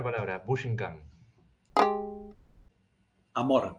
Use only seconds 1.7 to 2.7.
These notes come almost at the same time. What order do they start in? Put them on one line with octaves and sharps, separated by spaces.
G#4 G#3 G4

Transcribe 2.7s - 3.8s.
Amor,